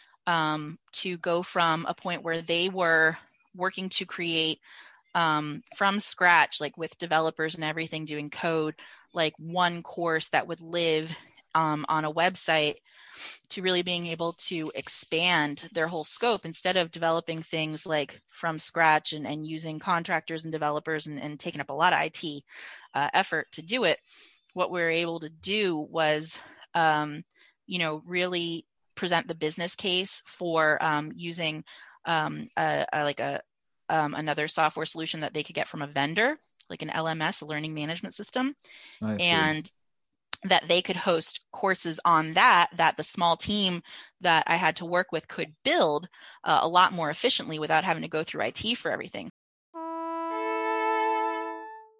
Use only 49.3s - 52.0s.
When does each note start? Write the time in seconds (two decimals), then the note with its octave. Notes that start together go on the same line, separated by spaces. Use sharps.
49.76 E4
50.33 A4 A5